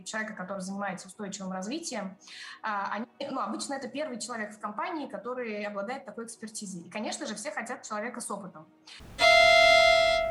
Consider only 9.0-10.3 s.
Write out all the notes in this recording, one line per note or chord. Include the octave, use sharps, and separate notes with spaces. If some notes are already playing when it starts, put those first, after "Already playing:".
E5 F5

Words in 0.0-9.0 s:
человека, который занимается устойчивым развитием, а, они, ну, обычно это первый человек в компании, который обладает такой экспертизой. И, конечно же, все хотят человека с опытом.